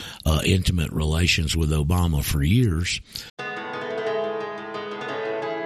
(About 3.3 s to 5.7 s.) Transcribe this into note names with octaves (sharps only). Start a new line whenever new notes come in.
G#3 B3
A2
G#3 B3
A3
A2
A3
G#3
A2
G#3
A2
G#3 B3
A2
B3
G#3 A3 C#4
A2
E3 E4 G#4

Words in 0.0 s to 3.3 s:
uh, intimate relations with Obama for years